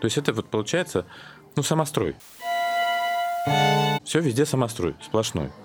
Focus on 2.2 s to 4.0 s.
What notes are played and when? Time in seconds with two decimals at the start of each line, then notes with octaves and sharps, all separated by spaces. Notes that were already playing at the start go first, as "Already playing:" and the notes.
2.43 F5 B5
3.47 D3 G#3 F#5 A5